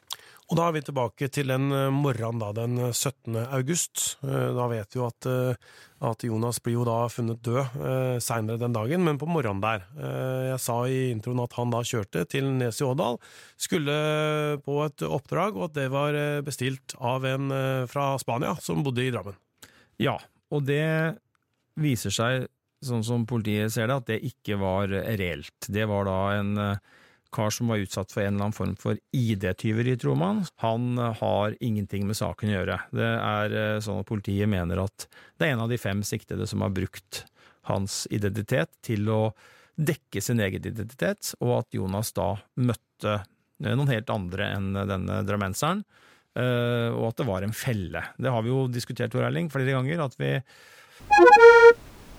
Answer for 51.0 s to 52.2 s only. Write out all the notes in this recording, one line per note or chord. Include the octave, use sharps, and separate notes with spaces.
G#5
F4
B4
G#5
A#4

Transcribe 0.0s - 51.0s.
Og da er vi tilbake til den morgenen da, den 17. august. Da vet vi jo at, at Jonas blir jo da funnet død seinere den dagen, men på morgenen der. Jeg sa i introen at han da kjørte til Nes i Ådal, skulle på et oppdrag, og at det var bestilt av en fra Spania som bodde i Drammen. Ja, og det viser seg, sånn som politiet ser det, at det ikke var reelt. Det var da en kar som var utsatt for en eller annen form for ID-tyveri, tror man. Han har ingenting med saken å gjøre. Det er sånn at politiet mener at det er en av de fem siktede som har brukt hans identitet til å dekke sin egen identitet, og at Jonas da møtte noen helt andre enn denne drammenseren, og at det var en felle. Det har vi jo diskutert, Tor Erling, flere ganger, at vi